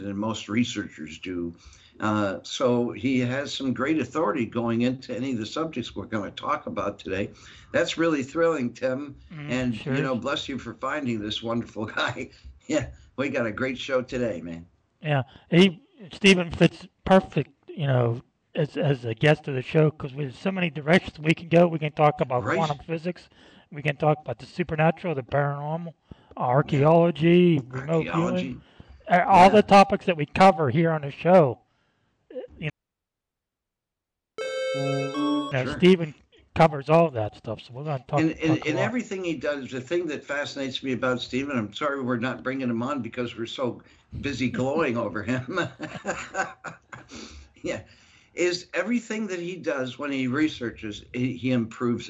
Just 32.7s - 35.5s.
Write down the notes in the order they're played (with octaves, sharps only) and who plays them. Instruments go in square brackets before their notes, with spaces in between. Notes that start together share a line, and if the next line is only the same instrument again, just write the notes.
[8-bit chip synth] A4 C5
[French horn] C#3
[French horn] D4 [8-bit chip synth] C#6